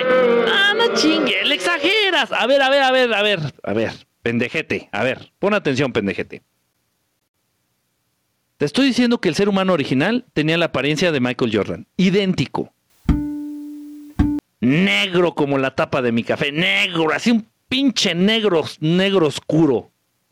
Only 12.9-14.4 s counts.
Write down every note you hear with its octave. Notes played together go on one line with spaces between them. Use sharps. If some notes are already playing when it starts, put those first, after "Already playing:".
D4
D4